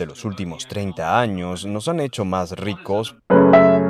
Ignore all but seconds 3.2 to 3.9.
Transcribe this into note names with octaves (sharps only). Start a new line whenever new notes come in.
F#2 C#3 A3 C#4 B4
E5